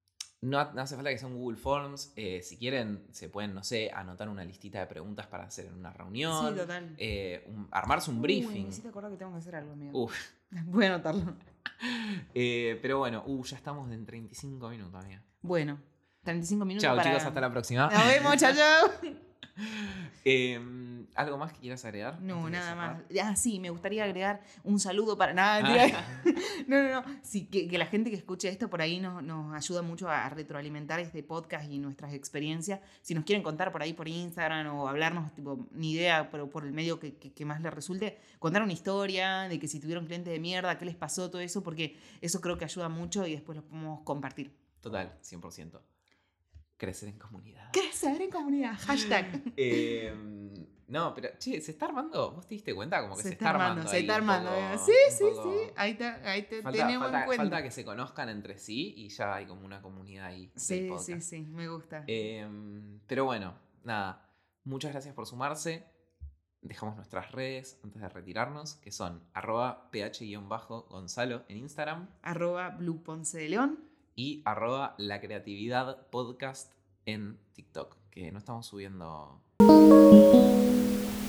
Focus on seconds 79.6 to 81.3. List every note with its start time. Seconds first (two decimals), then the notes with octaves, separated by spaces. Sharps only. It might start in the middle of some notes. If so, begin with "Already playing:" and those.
Already playing: G#3 A#4
79.69 D#4
79.91 C#5
80.12 G#3
80.33 B3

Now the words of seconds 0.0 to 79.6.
No, ha- no hace falta que sea un Google Forms. eh, si quieren, se pueden, no sé, anotar una listita de preguntas para hacer en una reunión. Sí, total. eh, un- armarse un Uy, briefing. me hiciste acordar que tengo que hacer algo, amigo. Uf. Voy a anotarlo. Eh, pero bueno, uh, ya estamos en 35 minutos, amiga. Bueno, 35 minutos Chao, para... chicos, hasta la próxima. Nos vemos, chao, chao. Eh, ¿Algo más que quieras agregar? No, nada más. Ah, sí, me gustaría agregar un saludo para nada. Ah. No, no, no. Sí, que, que la gente que escuche esto por ahí nos, nos ayuda mucho a retroalimentar este podcast y nuestras experiencias. Si nos quieren contar por ahí por Instagram o hablarnos, tipo, ni idea, pero por el medio que, que- que más les resulte, contar una historia de que si tuvieron clientes de mierda, qué les pasó, todo eso, porque eso creo que ayuda mucho y después lo podemos compartir. Total, 100%. Crecer en comunidad. Crecer en comunidad. Hashtag. Eh, no, pero, che, se está armando. ¿Vos te diste cuenta? Como que se, está armando. se ahí está armando. poco- sí, un sí, poco- sí. Ahí, está, ahí te Falta, tenemos falta- en cuenta. falta que se conozcan entre sí y ya hay como una comunidad ahí. del Sí, podcast. sí, sí, me gusta. Eh, pero bueno, nada. Muchas gracias por sumarse. Dejamos nuestras redes antes de retirarnos, que son arroba ph-gonzalo en Instagram Arroba Blue Ponce de León. Y arroba la creatividad podcast en TikTok, que no estamos subiendo